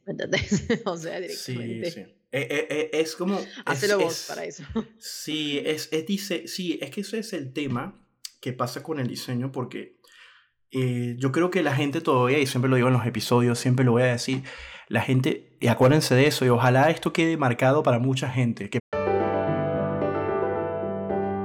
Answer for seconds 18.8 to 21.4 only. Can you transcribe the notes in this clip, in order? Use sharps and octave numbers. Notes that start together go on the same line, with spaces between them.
G2 A4 D5
G4 B4
G3 E4 A4
D4
D3 B3 E4
B3
G2 D4
E4
G2 D4 G4
E4 A4
G2 D4 G4
G4 B4
G3 E4 A4
G3
G2 D4 G4